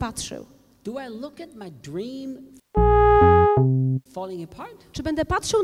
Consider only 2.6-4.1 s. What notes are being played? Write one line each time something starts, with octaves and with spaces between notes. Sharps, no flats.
A#1 G#4
F2
C3